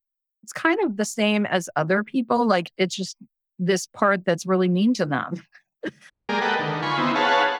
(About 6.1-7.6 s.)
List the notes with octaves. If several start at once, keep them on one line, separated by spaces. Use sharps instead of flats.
G#3 A#3 G4 G#4 A#4 D5
A4 B4 D#5 F#5 G5
D3 D#3
F4 G#5 B5 C#6
B3 C4 D#4 E4
G#4 B4 C#5 F5 F#5 A5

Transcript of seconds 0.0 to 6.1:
it's kind of the same as other people. Like it's just this part that's really mean to them.